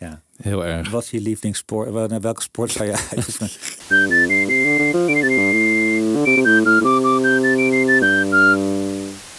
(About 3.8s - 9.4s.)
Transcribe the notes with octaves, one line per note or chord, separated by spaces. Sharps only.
G2 G6
F2 A6
G2 C7
C3 C7
D3
D3
F3
D3 D7
C7
C3 A6
C7
G2
A2
D3
C3 D7
C3
A2 G6
A2 F6
A2
C3 D6
D6
G6
A6
D7
C7
A6
G2 G6
F6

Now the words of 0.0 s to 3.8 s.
Ja. Heel erg. Wat is je lievelingssport? Welke sport zou je uitoefenen?